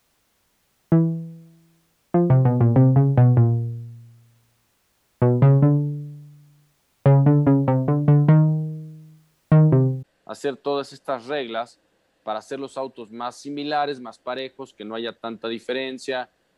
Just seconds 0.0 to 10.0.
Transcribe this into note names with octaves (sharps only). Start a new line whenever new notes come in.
E3
F3
C3
B2
A#2
C3
C#3
B2
A#2
B2
C#3
D3
C#3
D3
C#3
C3
D3
D3
D#3
D#3
C3